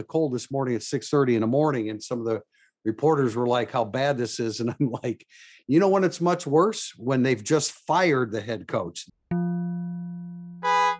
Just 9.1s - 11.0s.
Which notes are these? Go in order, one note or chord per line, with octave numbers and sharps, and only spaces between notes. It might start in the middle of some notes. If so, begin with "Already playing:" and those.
F3
G#4 B4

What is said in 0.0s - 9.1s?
the cold this morning at 6 30 in the morning, and some of the reporters were like how bad this is. And i'm like you know when it's much worse? When they've just fired the head coach.